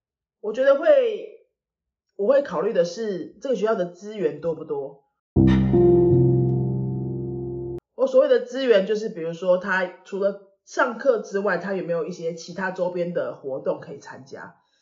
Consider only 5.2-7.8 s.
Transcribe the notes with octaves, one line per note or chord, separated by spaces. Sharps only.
C2
F3
C3